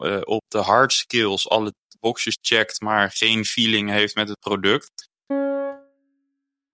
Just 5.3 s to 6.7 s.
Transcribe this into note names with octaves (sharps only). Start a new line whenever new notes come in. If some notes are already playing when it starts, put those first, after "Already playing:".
Already playing: C#4